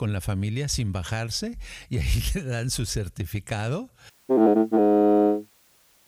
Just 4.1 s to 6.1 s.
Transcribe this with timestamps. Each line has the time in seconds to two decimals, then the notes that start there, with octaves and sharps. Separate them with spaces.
4.30 C3
4.38 A2
4.47 G#2
4.55 A2
4.72 A2
4.78 G#2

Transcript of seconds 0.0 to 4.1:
con la familia sin bajarse y ahí le dan su certificado,